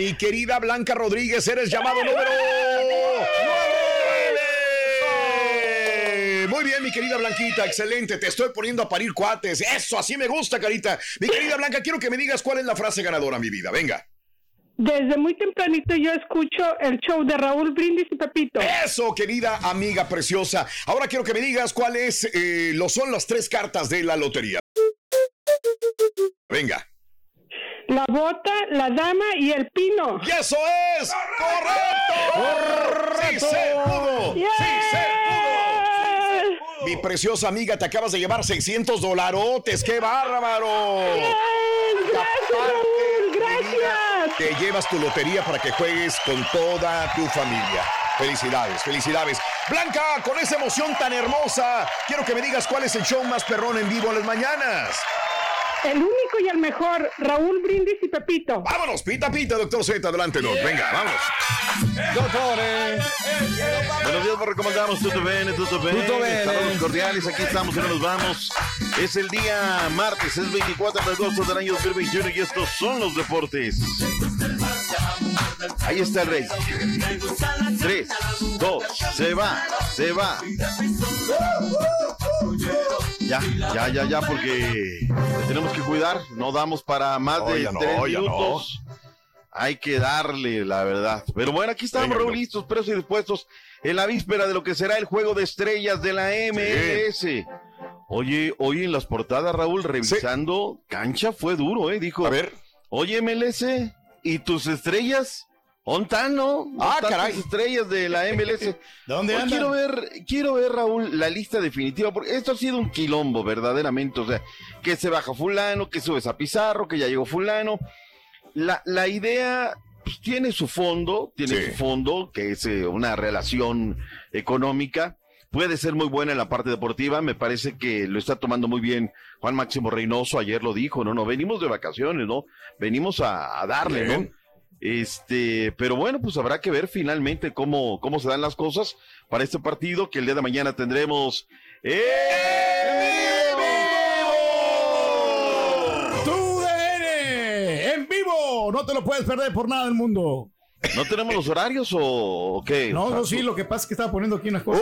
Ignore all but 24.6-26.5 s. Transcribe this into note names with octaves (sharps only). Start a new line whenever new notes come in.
A4
C5
D5
A#4
A#4
A4
G4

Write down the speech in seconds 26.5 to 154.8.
Venga. La bota, la dama y el pino. ¡Y eso es! ¡Correcto! ¡Sí se pudo! ¡Sí se pudo! Mi preciosa amiga, te acabas de llevar 600 dolarotes. ¡Qué bárbaro! Gracias, gracias. Te llevas tu lotería para que juegues con toda tu familia. Felicidades, felicidades. Blanca, con esa emoción tan hermosa, quiero que me digas cuál es el show más perrón en vivo en las mañanas. El único y el mejor, Raúl Brindis y Pepito. Vámonos, pita, pita, doctor Z, adelante, Doc. Venga, vámonos. Doctores. Buenos días, recomendamos Tutto Bene, Tutto Bene. Tutto bene. Saludos cordiales, aquí estamos y no nos vamos. Es el día martes, es 24 de agosto del año 2021 y estos son los deportes. Ahí está el rey. Tres, dos, se va, se va. Ya, ya, ya, ya, porque tenemos que cuidar. No damos para más de no, tres no. minutos. Hay que darle, la verdad. Pero bueno, aquí estamos, Venga, listos, presos y dispuestos en la víspera de lo que será el juego de estrellas de la MLS. Oye, hoy en las portadas, Raúl, revisando, cancha fue duro, ¿eh? Dijo, A ver. oye, MLS, ¿y tus estrellas? ¿Ontano? Ah, caray. estrellas de la MLS. ¿Dónde andan? quiero ver, quiero ver, Raúl, la lista definitiva, porque esto ha sido un quilombo, verdaderamente. O sea, que se baja fulano, que subes a Pizarro, que ya llegó fulano. La, la idea pues, tiene su fondo, tiene Sí. su fondo, que es eh, una relación económica. Puede ser muy buena en la parte deportiva, me parece que lo está tomando muy bien Juan Máximo Reynoso, ayer lo dijo, no, no, venimos de vacaciones, ¿no? Venimos a, a darle, ¿no? Este, pero bueno, pues habrá que ver finalmente cómo, cómo se dan las cosas para este partido que el día de mañana tendremos. ¡Tu DN! ¡En vivo! No te lo puedes perder por nada del mundo. ¿No tenemos los horarios o, qué? No, no, sí, lo que pasa es que estaba poniendo aquí unas cosas.